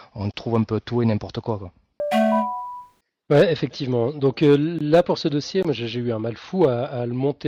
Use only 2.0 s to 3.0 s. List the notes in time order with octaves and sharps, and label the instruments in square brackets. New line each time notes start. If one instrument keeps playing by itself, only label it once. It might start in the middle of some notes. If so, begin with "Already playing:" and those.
Already playing: [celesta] D5
[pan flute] A3 [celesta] F#5
[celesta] B5